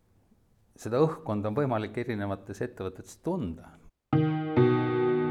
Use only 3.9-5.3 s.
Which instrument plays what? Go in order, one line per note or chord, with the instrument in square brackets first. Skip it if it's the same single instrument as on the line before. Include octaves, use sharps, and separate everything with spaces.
[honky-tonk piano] D#3
B2